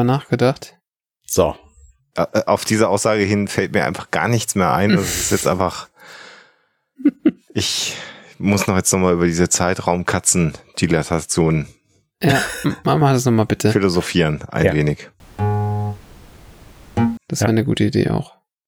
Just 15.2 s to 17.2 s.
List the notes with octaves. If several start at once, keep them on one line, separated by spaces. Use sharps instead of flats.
G#2
A#2